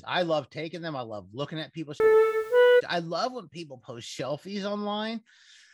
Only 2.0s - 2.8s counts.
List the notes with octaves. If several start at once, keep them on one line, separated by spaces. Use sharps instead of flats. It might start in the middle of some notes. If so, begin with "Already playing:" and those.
Already playing: A4
B4